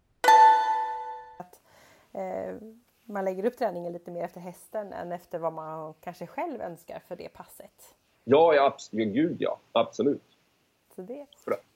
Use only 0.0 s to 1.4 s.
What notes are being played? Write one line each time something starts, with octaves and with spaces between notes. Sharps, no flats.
B4 A5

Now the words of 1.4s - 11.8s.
att eh, man lägger upp träningen lite mer efter hästen än efter vad man kanske själv önskar för det passet. Ja, ja absolut. Gud ja. Absolut. Så det är Bra.